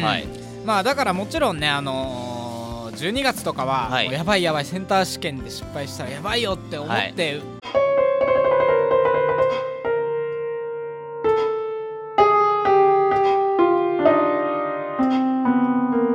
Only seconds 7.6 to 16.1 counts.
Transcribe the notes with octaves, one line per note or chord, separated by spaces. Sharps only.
C#5
C5
C#5
C5
C#5
C5
B4
C5
A#4
C5
B4
C5
B4
C5
A#4
A4
G#4
G4
G4
F4
D4
D#4
C4
B3
A#3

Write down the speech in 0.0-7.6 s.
はい。まあだからもちろんねあのー 12月とかは、はい。やばいやばいセンター試験で失敗したらやばいよって思って、